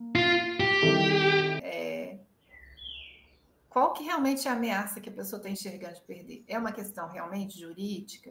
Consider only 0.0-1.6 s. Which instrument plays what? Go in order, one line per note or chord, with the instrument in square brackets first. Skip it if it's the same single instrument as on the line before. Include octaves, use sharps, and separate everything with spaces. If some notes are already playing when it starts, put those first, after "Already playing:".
Already playing: [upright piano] A#3
[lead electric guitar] F4
G4
[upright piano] D#3 G3 C4 E4 A4